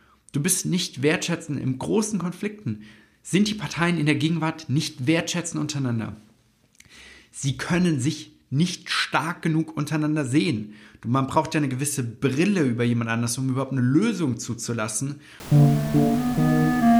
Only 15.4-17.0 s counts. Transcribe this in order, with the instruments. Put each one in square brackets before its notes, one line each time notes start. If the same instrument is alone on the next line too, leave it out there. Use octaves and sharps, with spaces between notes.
[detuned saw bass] D3 [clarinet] A#3
[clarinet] A3
[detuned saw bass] D3 [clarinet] A#3
[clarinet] B3
A#3
[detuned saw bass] D#3 [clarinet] B3
[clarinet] A#3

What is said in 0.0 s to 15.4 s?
Du bist nicht wertschätzend im großen Konflikten. Sind die Parteien in der Gegenwart nicht wertschätzend untereinander? sie können sich nicht stark genug untereinander sehen. Man braucht ja eine gewisse Brille über jemand anders, um überhaupt eine Lösung zuzulassen.